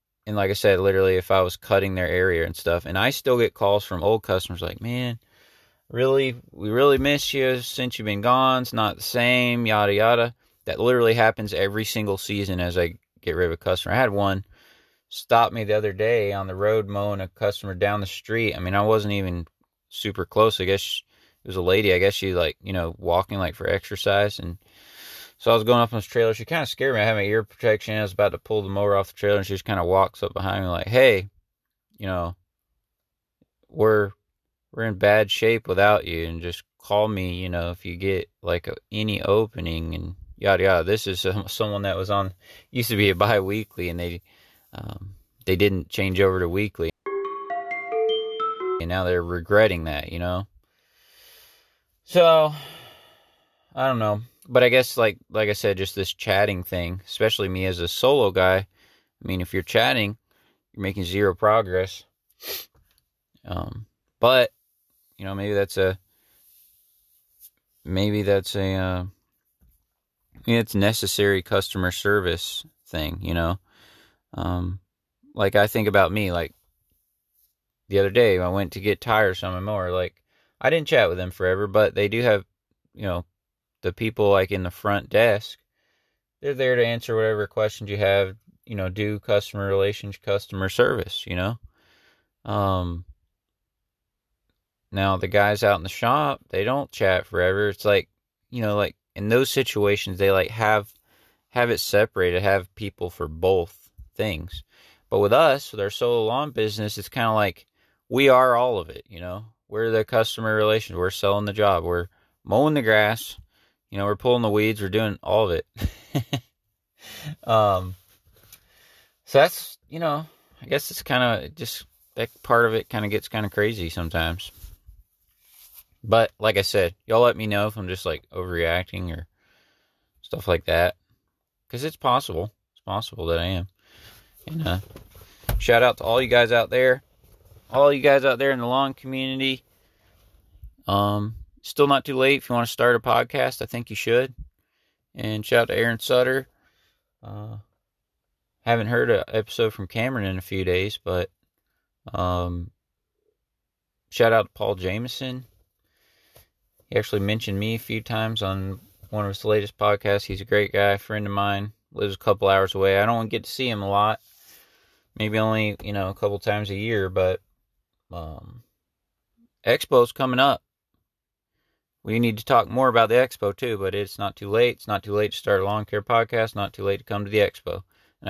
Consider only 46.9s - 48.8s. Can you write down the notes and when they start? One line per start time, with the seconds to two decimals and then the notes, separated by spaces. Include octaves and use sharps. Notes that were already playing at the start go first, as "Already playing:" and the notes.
47.06 G4
47.25 C#6
47.50 F5
47.71 C7
47.92 A4
48.09 G7
48.40 E6
48.60 F#4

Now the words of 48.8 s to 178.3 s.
and now they're regretting that, you know. So I don't know, but I guess like like I said, just this chatting thing, especially me as a solo guy. I mean, if you're chatting, you're making zero progress. Um, but you know, maybe that's a maybe that's a uh, it's necessary customer service thing, you know. Um, like I think about me, like the other day I went to get tires on my mower. Like I didn't chat with them forever, but they do have, you know, the people like in the front desk. They're there to answer whatever questions you have. You know, do customer relations, customer service. You know, um. Now the guys out in the shop, they don't chat forever. It's like, you know, like in those situations they like have have it separated, have people for both things. But with us, with our solo lawn business, it's kind of like we are all of it, you know. We're the customer relations, we're selling the job, we're mowing the grass, you know, we're pulling the weeds, we're doing all of it. um so that's, you know, I guess it's kind of just that part of it kind of gets kind of crazy sometimes. But like I said, y'all let me know if I'm just like overreacting or stuff like that. Because it's possible. It's possible that I am. And uh, shout out to all you guys out there. All you guys out there in the lawn community. Um, still not too late if you want to start a podcast. I think you should. And shout out to Aaron Sutter. Uh, haven't heard an episode from Cameron in a few days, but um, shout out to Paul Jameson. He actually mentioned me a few times on one of his latest podcasts. He's a great guy, friend of mine, lives a couple hours away. I don't get to see him a lot. Maybe only, you know, a couple times a year, but um Expo's coming up. We need to talk more about the expo too, but it's not too late. It's not too late to start a lawn care podcast, not too late to come to the expo. And